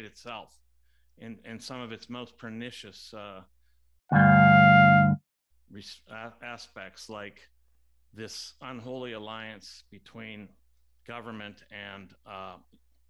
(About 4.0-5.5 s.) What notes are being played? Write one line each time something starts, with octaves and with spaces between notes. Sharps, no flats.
D2 G2 F5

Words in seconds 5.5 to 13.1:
aspects, like this unholy alliance between government and uh,